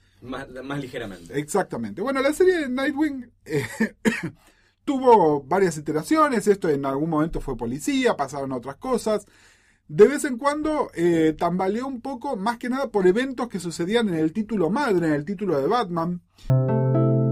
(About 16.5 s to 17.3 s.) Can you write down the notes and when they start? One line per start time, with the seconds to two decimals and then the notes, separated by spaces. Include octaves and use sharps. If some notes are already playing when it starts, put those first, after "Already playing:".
Already playing: C3
16.68 A3
16.94 E4